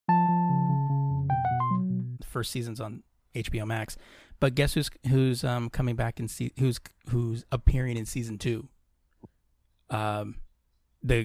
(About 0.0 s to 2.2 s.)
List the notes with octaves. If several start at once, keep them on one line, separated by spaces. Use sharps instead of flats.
F3 A5
F3
C#3
C#3
C#3
F2
B2 G5
F#5
B2
C6
F#3
B2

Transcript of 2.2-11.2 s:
The first season's on HBO Max. But guess who's who's um coming back in se- who's who's appearing in season two? Um, the